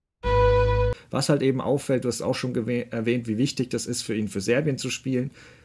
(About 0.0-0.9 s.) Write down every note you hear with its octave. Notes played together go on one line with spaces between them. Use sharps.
G#1 B4